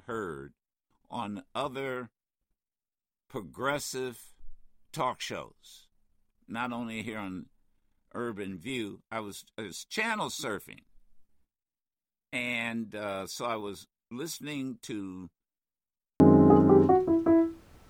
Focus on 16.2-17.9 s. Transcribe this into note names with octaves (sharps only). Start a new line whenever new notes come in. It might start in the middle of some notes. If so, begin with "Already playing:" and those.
Already playing: F#2 D#3 G#3 C4
G#4
G4
F#4
E4
E4